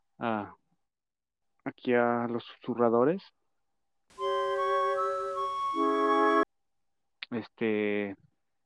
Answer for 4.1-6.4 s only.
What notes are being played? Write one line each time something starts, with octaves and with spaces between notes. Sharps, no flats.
G4 C#5 C6
C#6
E6
C#6
C#4 E4 G#4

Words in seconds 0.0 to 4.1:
a aquí a los susurradores,